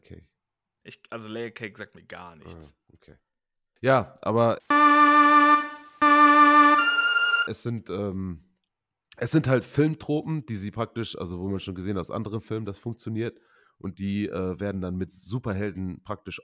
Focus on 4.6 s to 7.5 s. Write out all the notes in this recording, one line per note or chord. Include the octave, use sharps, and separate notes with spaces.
D4
D4
F6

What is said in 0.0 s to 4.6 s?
Cake. Ich, also Layer Cake sagt mir gar nichts. Ah, okay. Ja, aber